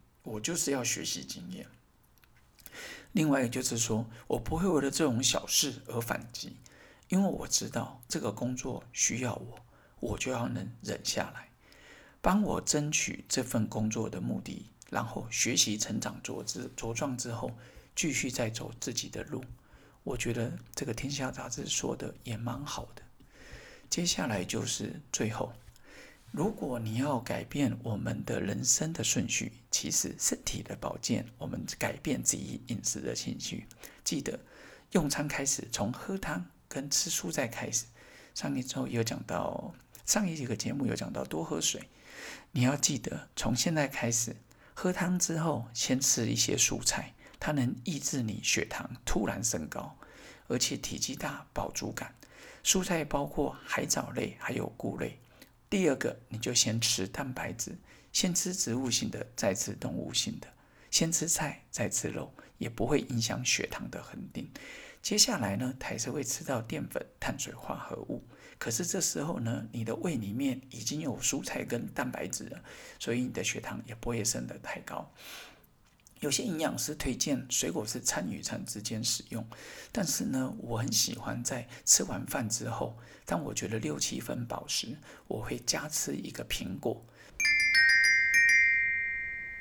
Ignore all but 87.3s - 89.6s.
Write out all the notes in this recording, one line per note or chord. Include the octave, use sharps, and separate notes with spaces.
D7
A6 C7
A6 C7
G6 A#6
A6 C7
A6 C7
A#6 D7
A6 C7